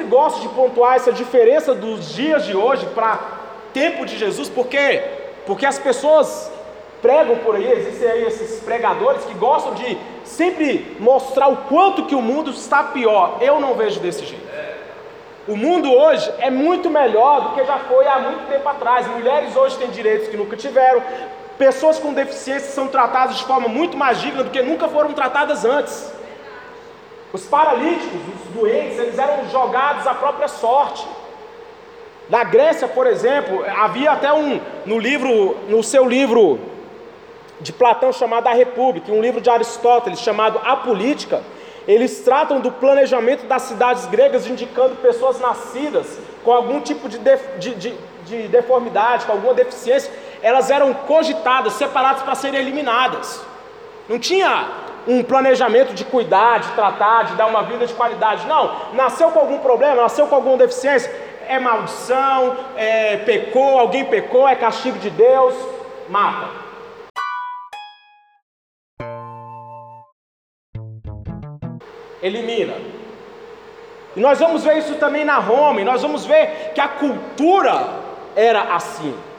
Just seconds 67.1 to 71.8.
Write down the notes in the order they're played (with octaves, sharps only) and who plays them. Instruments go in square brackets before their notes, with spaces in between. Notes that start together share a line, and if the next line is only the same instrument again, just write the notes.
[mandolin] B5 C#6 D6 F#6
G#5
[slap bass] A#2 [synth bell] D5 C6 [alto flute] A5
[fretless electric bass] A2
D2 G#2
E1 A2 E3 G#3
D3
B2 E3 G#3 A#3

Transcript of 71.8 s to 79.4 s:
elimina. E nós vamos ver isso também na Roma, e nós vamos ver que a cultura era assim.